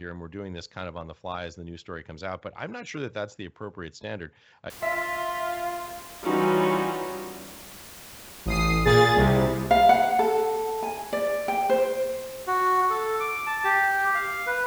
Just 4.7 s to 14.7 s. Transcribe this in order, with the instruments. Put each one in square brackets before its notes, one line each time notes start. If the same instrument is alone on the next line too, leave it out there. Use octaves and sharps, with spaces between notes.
[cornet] F4 [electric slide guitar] E5
[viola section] E3 G3 C#4 D#4 F4 F#4
[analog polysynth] A1 D#6 C7
A#2 G#4 A6
C2 C3
[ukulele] F5
F#5
A4
G#5
D5
G5
C5
[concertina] F#4
A4
D6
A5
G4
F5
B4